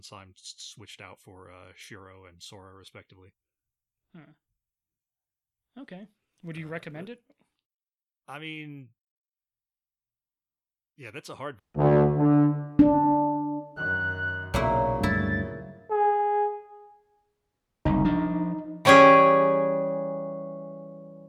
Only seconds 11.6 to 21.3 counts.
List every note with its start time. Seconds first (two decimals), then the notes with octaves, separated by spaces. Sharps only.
11.77 D2
12.17 D3
12.79 D4
13.76 F#2 D#3 F#6
14.54 B1 A#2 C#3 F#3 A#3 E4 C#5
15.03 D2 G2 A3 E4 A6
15.91 G#4
17.85 F#1 C2 D#4
18.05 F3 D4
18.85 E3 G3 C#4 G4 G#4